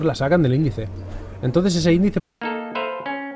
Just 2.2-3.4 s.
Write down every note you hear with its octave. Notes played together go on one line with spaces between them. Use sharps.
A#3 D#4 A4
A4 B4 C5 E5 F5 A#5
C#4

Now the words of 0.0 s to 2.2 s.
la sacan del índice. Entonces, ¿ese índice